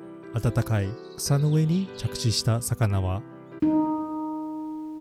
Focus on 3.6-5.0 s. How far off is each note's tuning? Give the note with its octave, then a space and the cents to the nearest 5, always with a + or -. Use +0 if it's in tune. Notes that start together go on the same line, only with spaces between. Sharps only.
D#4 -5